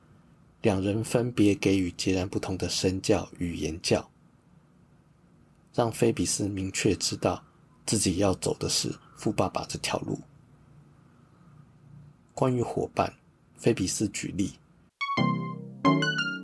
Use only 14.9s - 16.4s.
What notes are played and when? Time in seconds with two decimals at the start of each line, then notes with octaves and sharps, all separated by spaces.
15.01 C#6
15.17 C3 E3 G3 A#3 C6
15.85 D#3 F#3 A3 C#4 C6
16.02 F#6
16.18 F6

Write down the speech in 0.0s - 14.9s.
两人分别给予截然不同的身教与言教，让菲比斯明确知道自己要走的是富爸爸这条路。关于伙伴，菲比斯举例，